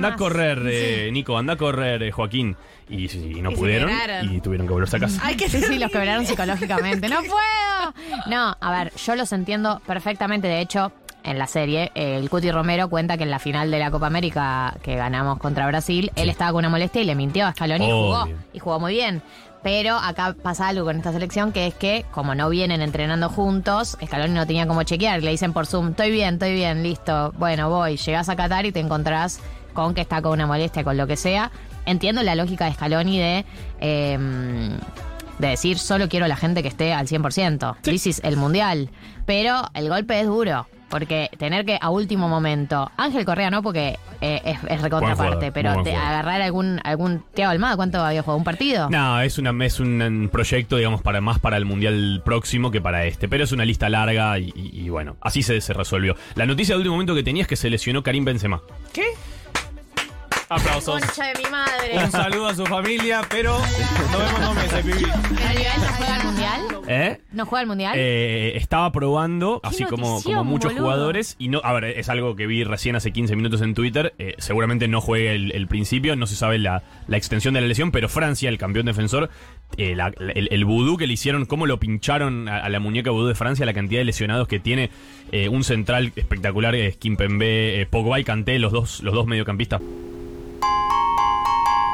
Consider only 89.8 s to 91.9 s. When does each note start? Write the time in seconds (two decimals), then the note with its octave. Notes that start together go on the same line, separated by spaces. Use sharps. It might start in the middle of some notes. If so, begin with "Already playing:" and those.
Already playing: C4 F4 G#4
90.62 G#5 C6
90.90 A#5 C#6
91.18 G#5 C6
91.45 A#5 C#6
91.66 G#5 C6